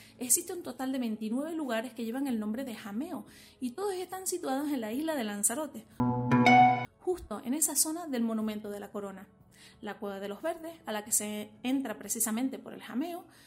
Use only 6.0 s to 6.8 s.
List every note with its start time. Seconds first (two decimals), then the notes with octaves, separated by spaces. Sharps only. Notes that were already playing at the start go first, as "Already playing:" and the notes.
Already playing: B2
6.31 B2
6.46 F#5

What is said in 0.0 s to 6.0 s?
existe un total de 29 lugares que llevan el nombre de Jameo y todos están situados en la isla de Lanzarote,